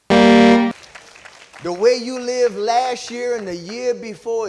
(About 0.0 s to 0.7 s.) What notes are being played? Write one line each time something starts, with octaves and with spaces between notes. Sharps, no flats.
G3 A#3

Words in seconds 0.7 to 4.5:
The way you lived last year and the year before